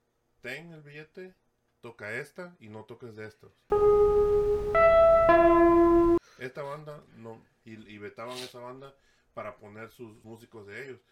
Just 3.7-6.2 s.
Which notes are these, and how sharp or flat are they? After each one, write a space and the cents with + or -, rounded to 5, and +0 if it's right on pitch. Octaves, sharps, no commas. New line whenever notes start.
G#4 -5
E5 +5
F4 -45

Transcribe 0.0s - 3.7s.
ten el billete, toca esta y no toques de estos.